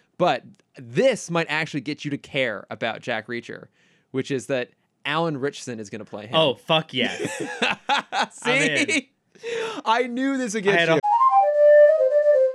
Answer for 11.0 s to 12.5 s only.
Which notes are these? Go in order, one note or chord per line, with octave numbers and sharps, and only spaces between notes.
G#5
A#5
C6
G5
D5
D5
D#5
C5
D5
D5
C5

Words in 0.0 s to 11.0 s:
But this might actually get you to care about Jack Reacher, which is that Alan Ritchson is going to play him. Oh fuck yeah! see, I knew this would get I had you.